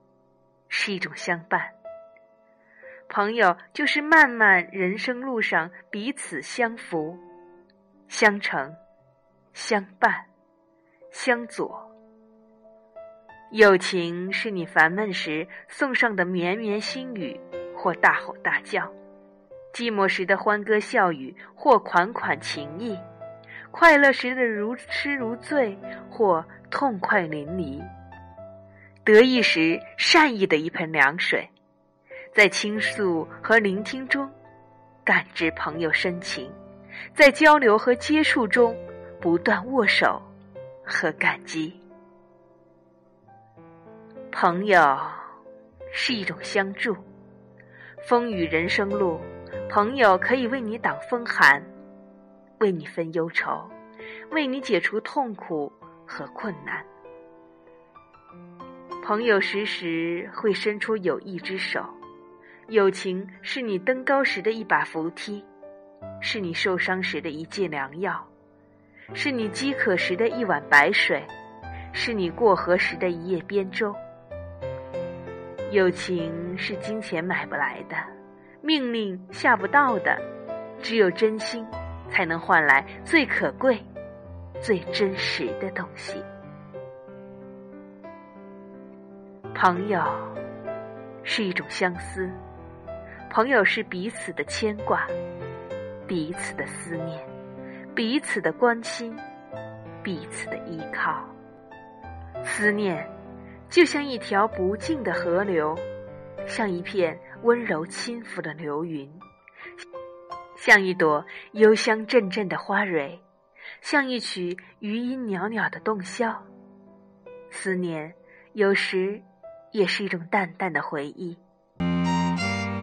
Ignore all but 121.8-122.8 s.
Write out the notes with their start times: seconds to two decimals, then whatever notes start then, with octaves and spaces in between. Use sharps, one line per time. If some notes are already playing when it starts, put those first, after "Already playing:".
Already playing: F2 F3 C4
122.04 A#5
122.37 G2 G3 A#3 F5